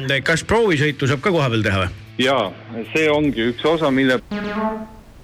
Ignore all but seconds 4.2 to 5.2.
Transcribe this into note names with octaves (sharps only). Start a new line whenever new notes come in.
G#3
G#3
A3